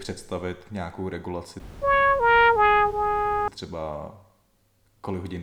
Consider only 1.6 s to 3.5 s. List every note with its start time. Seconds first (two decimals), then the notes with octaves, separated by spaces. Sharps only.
1.83 C#5
2.20 A#4
2.56 G#4
2.93 G#4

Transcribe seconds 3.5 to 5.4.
třeba kolik hodin